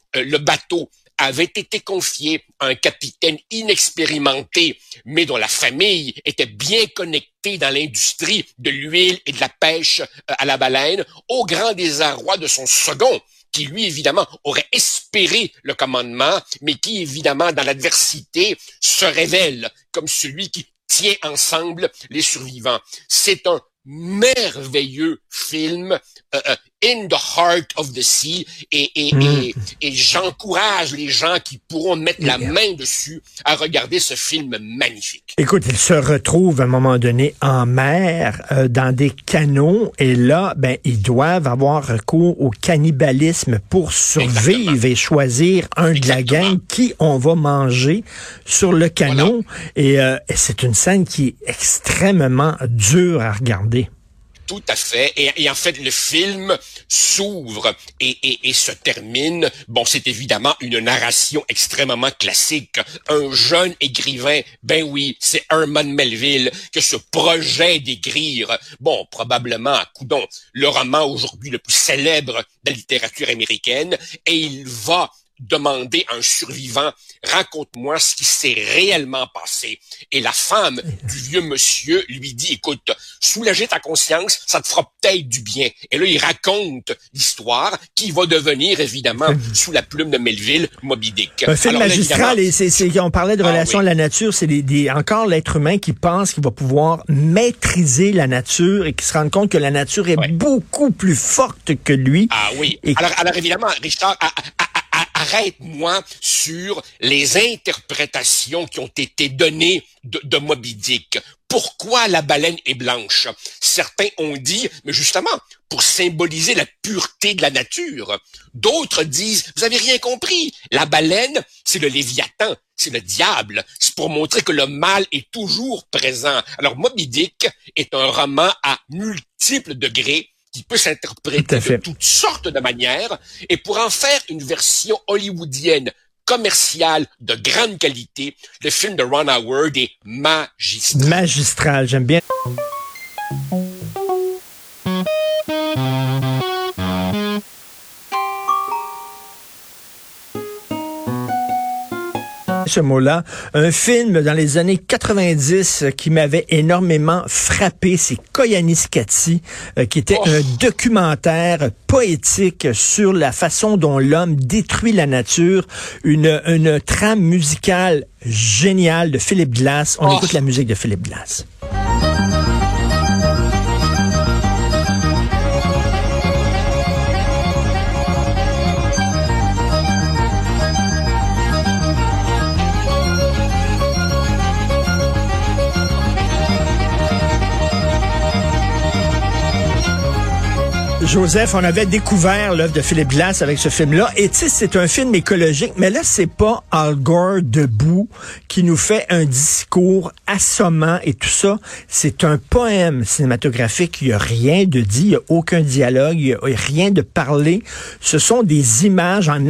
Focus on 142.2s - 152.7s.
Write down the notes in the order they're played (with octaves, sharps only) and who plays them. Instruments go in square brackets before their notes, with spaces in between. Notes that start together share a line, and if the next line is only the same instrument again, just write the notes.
[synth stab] C5
B2
D5
C#6
C7
G#5
C#2
F#3
A1
G4
F#4
[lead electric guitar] F#3
D#5
D#4
C3
C3
F#4
F#2
G#3
[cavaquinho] G4 C6
[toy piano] C#6 D6
G#4 A#5
[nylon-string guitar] G#4
D#4
B2
F#5
F#5
F4
G#5
F#3